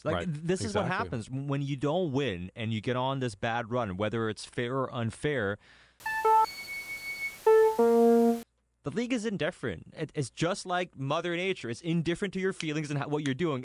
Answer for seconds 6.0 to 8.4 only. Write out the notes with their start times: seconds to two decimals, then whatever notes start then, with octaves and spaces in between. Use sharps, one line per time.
6.06 A5
6.25 A4
6.44 C#7
7.46 A4
7.79 A#3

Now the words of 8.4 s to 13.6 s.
The league is indifferent. It, it's just like Mother Nature. It's indifferent to your feelings and how, what you're doing.